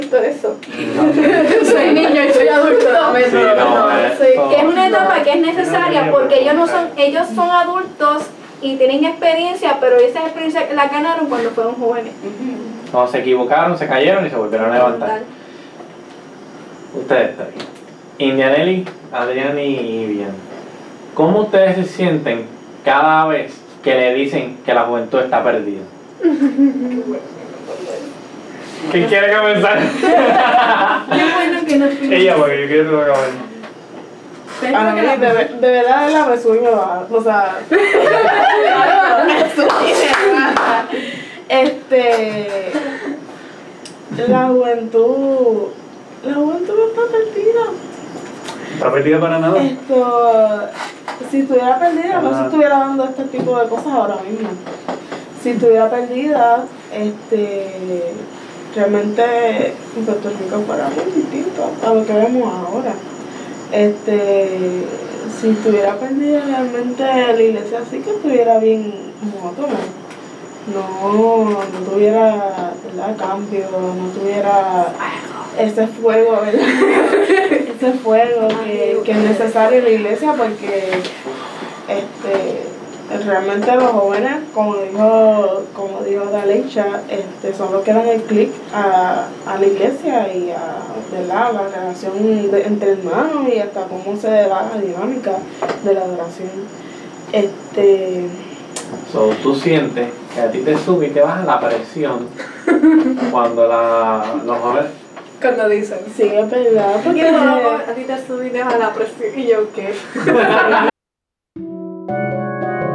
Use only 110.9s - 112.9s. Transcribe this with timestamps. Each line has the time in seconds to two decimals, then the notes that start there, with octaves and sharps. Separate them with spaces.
111.56 F#3 E4
112.08 C3 G#3 F4 D5 F#5
112.30 G#3 C#5
112.61 F4 G4 D#5 F#5
112.81 D3 F3 G#4 C5 C#5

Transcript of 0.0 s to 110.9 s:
he visto eso soy niño y soy adulto. Sí, no, No, eh, sí, que es una no. etapa que es necesaria No, porque ellos no son, no. ellos son adultos y tienen experiencia, pero esa experiencia la ganaron cuando fueron jóvenes. Cuando se equivocaron, se cayeron y se volvieron a levantar. Ustedes tres. Indianelli, Adrián y Vivian. ¿Cómo ustedes se sienten cada vez que le dicen que la juventud está perdida? ¿Quién quiere comenzar? Qué bueno que no. Ella, porque yo quiero acabar. A mí, de, de verdad, la me baja. O sea. Este. La juventud. La juventud está perdida. ¿Está perdida para nada? Esto. Si estuviera perdida, no se estuviera dando este tipo de cosas ahora mismo. Si estuviera perdida, este. Realmente Puerto Rico fuera muy distinto a lo que vemos ahora. Este, si estuviera perdida realmente la iglesia sí que estuviera bien monótona. No, no tuviera ¿verdad? cambio, no tuviera ese fuego, ¿verdad? Ese fuego que, que es necesario en la iglesia porque este realmente los jóvenes, como dijo, como dijo Dalecha, este, son los que dan el clic a, a la iglesia y a ¿verdad? la relación de- entre hermanos y hasta cómo se da la dinámica de la adoración. Este, So, tú sientes que a ti te sube y te baja la presión cuando la, los jóvenes Cuando dicen. sí, es verdad, porque a ti te subí a la presión y yo qué.